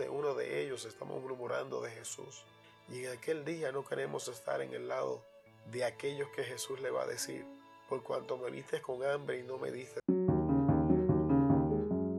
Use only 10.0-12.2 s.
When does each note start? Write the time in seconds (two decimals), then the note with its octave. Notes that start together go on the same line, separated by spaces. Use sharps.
10.08 F#3
10.28 D#2
10.49 C#3
10.68 D#2
10.90 F#3
11.09 D#2
11.29 C#3
11.50 D#2
11.70 G#3
11.91 F#2